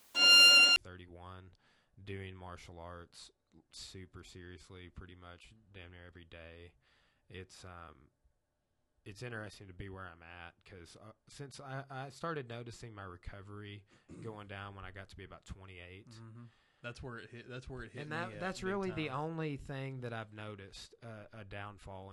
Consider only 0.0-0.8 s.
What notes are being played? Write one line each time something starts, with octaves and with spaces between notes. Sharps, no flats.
F6